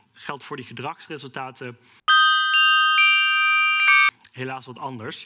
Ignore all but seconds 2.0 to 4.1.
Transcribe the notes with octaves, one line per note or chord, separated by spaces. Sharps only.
D#6 G6 G7
F7
D7
D7
D6 G6 C#7